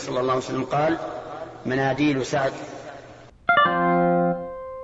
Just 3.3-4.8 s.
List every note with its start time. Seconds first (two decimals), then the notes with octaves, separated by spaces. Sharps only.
3.49 F5
3.57 D5
3.65 F3 C4 F4 C5